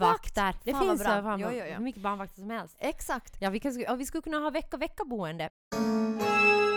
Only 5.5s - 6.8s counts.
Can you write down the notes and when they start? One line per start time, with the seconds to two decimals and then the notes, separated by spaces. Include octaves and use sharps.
5.72 A3 A#3 C#4
6.20 G#2 G#4 A#4 C#6 E6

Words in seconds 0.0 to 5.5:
barnvakter. Det Fan, finns bra. fan Jo, jo, jo. hur mycket barnvakter som helst. Exakt! Ja, vi, kan, ja, vi skulle kunna ha vecka-vecka-boende.